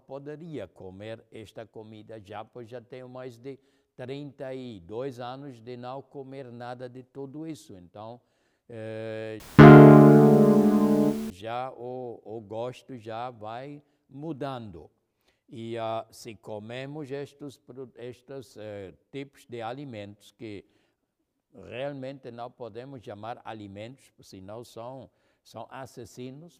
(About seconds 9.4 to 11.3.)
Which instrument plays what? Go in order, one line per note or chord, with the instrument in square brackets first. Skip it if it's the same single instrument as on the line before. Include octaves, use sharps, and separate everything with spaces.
[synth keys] D3 G#3 [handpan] A3 F#4 F5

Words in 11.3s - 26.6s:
já o, o, gosto já vai mudando. E uh, se comemos estes, estes uh, tipos de alimentos que realmente não podemos chamar alimentos, senão são são assassinos